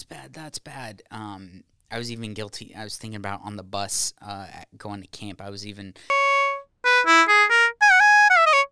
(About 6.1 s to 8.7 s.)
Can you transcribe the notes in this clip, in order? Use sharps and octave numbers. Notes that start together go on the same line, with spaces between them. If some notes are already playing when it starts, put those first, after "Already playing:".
Already playing: C#5
B4
E4
G#4
A#4
G#5
F#5
G#5
F#5
E5
D#5
C#5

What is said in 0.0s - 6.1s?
bad, that's bad. Um, I was even guilty. I was thinking about on the bus uh, going to camp. I was even